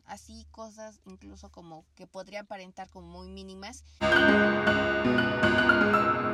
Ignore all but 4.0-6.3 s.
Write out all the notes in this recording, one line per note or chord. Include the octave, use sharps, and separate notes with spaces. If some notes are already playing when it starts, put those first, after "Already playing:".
Already playing: C#2
G6
F#6
G#3
C#2 F#6
B2
F#6
C#2 F#6
F#6
F6
G#3
E6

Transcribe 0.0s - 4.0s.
Así cosas incluso como que podría aparentar como muy mínimas